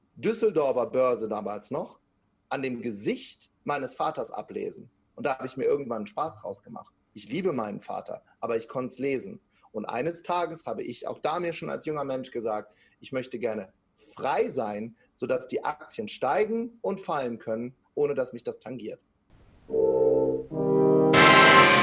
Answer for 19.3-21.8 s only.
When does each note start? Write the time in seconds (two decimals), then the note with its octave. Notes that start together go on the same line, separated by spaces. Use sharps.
19.70 C2 A4
20.52 C3 D#3 G3
21.14 C#2 F3 E5 C6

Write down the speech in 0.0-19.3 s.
Düsseldorfer Börse damals noch an dem Gesicht meines Vaters ablesen. Und da habe ich mir irgendwann Spaß draus gemacht. Ich liebe meinen Vater, aber ich konnte es lesen. Und eines Tages habe ich auch da mir schon als junger Mensch gesagt, ich möchte gerne frei sein, sodass die Aktien steigen und fallen können, ohne dass mich das tangiert.